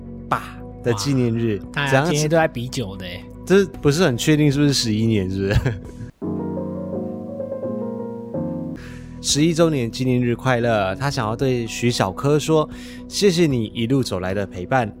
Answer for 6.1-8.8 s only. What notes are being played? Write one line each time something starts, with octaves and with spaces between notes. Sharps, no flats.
F#2 D#3 A#3 G#4
A#4
C5
C#5
G#2 F#3 A#3 C5
C#5
C5
C5
A#2 G#3 C5
A#4
A#4
F2 D#3 A#3 C5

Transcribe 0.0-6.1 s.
吧的纪念日，大家今天都在比酒的，这不是很确定是不是十一年，是不是？